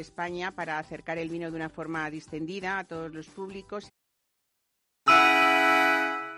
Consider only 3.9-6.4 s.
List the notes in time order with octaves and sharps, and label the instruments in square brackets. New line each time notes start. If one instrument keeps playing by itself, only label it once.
[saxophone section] C#3 E4 F#5 [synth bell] E6 D#7